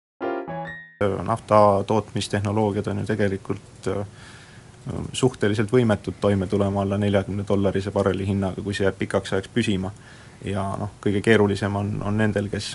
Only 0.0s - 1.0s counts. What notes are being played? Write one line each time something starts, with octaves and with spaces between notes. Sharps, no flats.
C#4 E4 F4 G4 A#4 C5
E3 C#5 G#5
A6 A#6